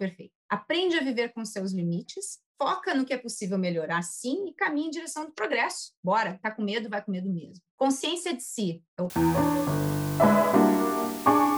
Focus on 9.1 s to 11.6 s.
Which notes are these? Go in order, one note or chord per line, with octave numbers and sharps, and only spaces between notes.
E2
D4 C#5
G1
G#3 B4 D5 E5
G3 A#3 D4 E4 F#4
D4 G#4 C#6 D6